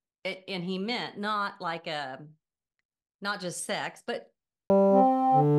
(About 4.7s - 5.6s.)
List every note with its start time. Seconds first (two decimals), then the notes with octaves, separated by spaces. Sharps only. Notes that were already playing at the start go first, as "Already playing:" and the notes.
Already playing: G3
4.92 C4
5.33 D3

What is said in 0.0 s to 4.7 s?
and he meant not like a not just sex, but